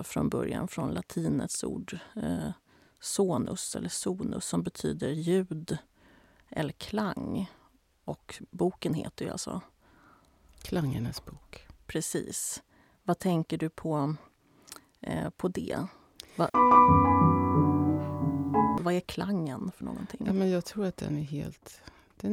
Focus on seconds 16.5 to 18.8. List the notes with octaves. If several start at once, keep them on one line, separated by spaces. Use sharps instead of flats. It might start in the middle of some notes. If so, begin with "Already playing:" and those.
B3 B5 D6
B5 D6
F#2
G#5 B5
F#3
D3
D4
C#3
A3 G#5 B5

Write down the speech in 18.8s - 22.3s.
vad är klangen för någonting? Ja, men jag tror att den är, helt, den